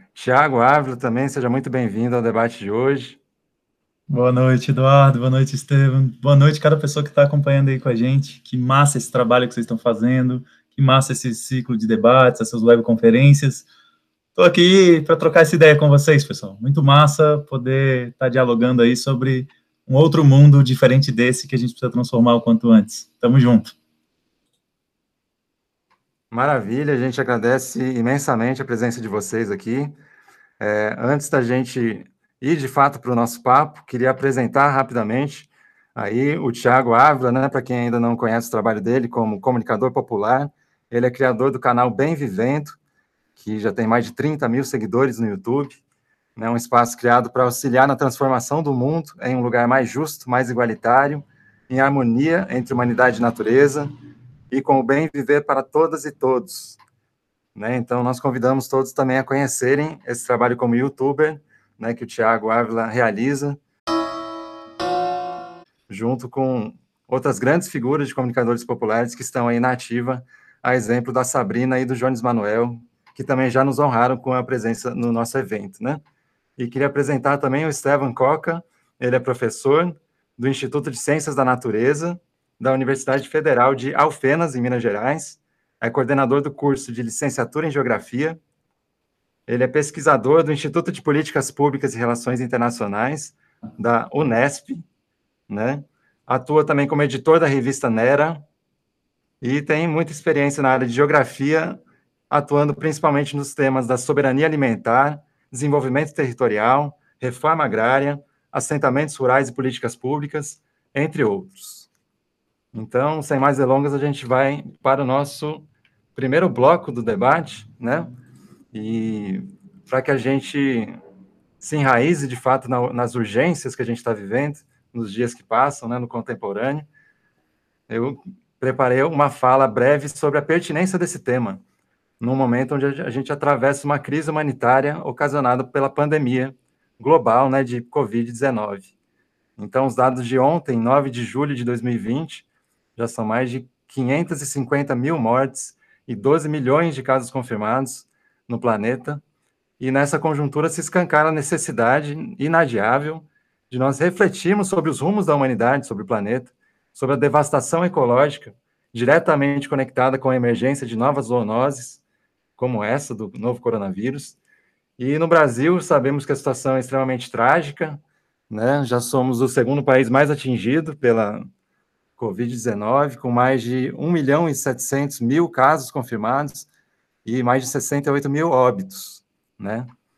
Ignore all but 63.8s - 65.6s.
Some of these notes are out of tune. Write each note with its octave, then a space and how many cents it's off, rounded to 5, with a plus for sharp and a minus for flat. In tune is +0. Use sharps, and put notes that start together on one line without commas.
C#4 +0 E4 +0 D#5 +0
F3 -40 C#4 +35 F4 +45